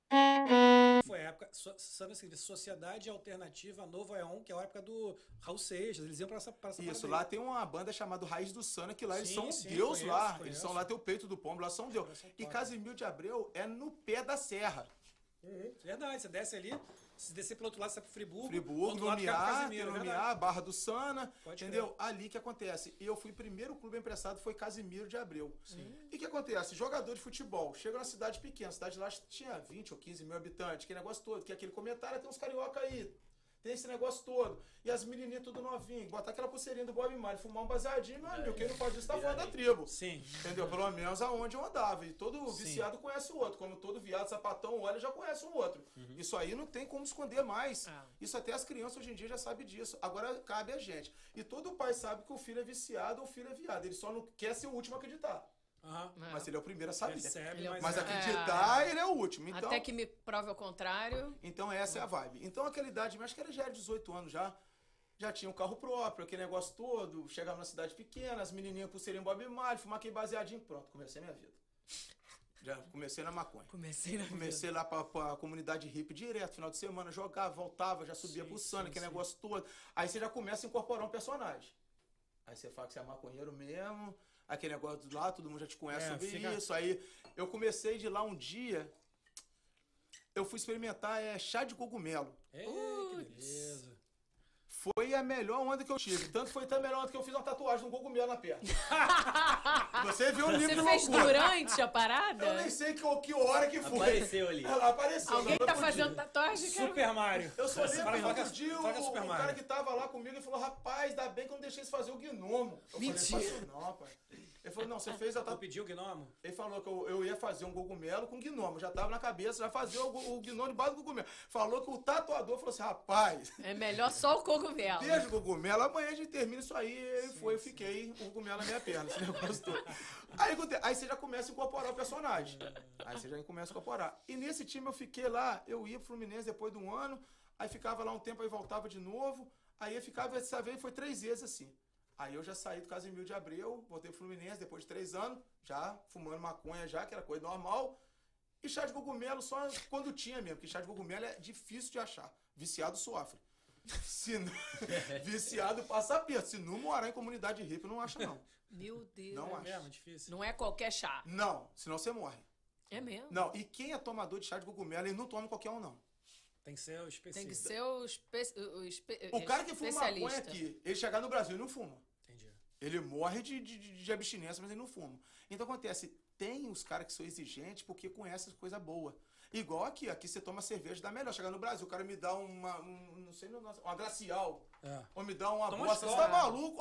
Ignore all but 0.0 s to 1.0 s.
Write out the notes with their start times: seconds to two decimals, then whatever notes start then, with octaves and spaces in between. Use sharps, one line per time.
0.12 C#4
0.48 B3